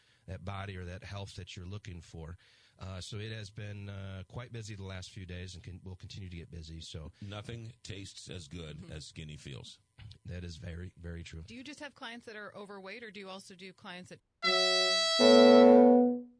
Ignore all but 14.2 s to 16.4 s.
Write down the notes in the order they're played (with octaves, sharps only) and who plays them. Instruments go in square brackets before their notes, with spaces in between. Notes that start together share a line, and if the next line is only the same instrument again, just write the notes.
[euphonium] F#3 [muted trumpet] E5
[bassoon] A2 [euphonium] B3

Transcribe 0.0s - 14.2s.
that body or that health that you're looking for. Uh, so it has been uh, quite busy the last few days and can, will continue to get busy. So Nothing tastes as good as skinny feels. that is very, very true. Do you just have clients that are overweight, or do you also do clients that